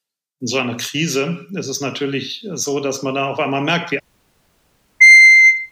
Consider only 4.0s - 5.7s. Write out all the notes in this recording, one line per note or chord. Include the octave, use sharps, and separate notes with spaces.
C7